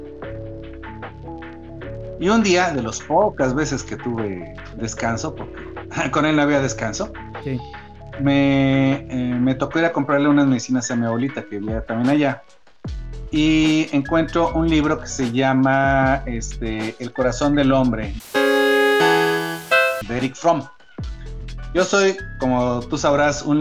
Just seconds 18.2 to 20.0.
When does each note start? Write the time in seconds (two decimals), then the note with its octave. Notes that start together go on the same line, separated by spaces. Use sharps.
18.35 C#4 G#4 C5
19.00 E3 F#5 A5
19.71 C5 E5 E6 F#6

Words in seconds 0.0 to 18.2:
Y un día, de las pocas veces que tuve descanso, porque con él no había descanso, sí me, eh, me tocó ir a comprarle unas medicinas a mi abuelita que vivía también allá. Y encuentro un libro que se llama este, El corazón del hombre,